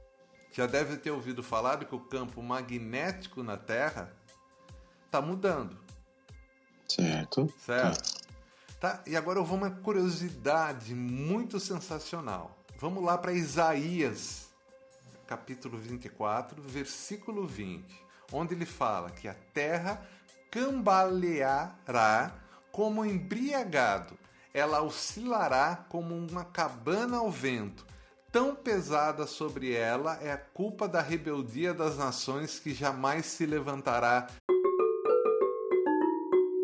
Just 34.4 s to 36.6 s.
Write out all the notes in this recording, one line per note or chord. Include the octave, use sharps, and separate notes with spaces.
F#4
G4
A4
A4
B4
A4
G4
F#4
D#4
E4
F#4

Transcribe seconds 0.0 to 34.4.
Já deve ter ouvido falar que o campo magnético na Terra está mudando. Certo. Certo. Tá. tá, e agora eu vou uma curiosidade muito sensacional. Vamos lá para Isaías, capítulo 24, versículo 20, onde ele fala que a terra cambaleará como embriagado, ela oscilará como uma cabana ao vento tão pesada sobre ela é a culpa da rebeldia das nações que jamais se levantará